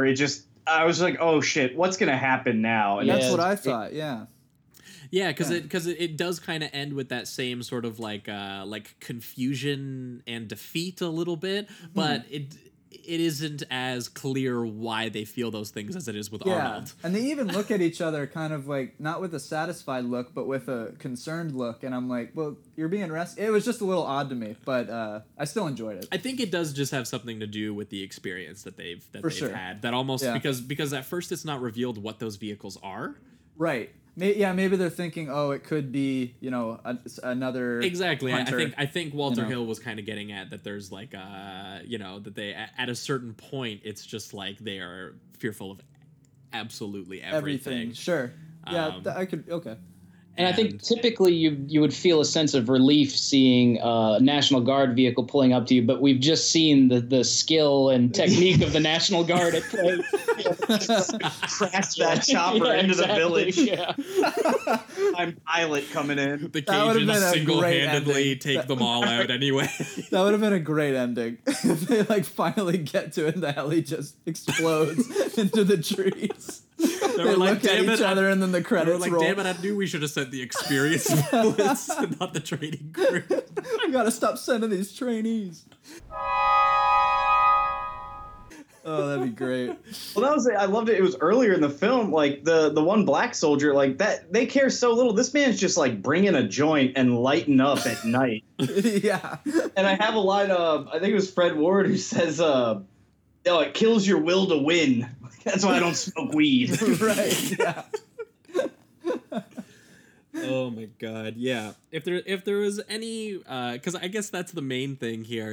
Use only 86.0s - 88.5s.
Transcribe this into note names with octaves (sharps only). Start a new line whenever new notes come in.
C#5 D#5 G5 G#5 B5 D#6